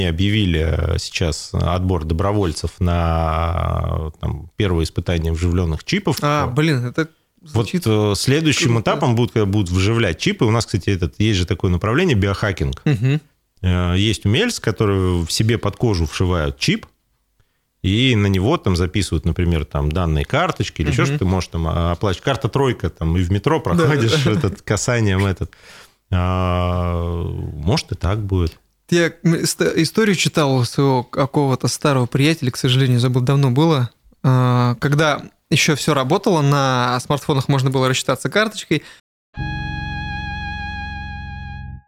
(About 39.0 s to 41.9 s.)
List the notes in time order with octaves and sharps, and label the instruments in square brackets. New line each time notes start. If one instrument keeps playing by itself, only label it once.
[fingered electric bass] F1 C2 D#3 [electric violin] G#5